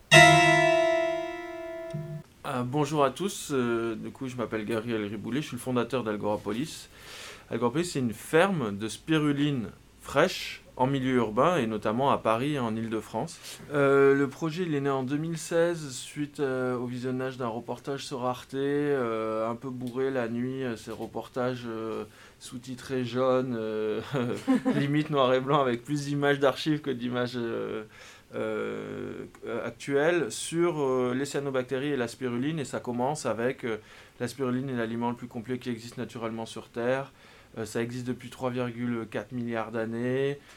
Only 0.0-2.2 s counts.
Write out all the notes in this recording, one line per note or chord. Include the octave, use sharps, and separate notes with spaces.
E4 F4 E5 A#5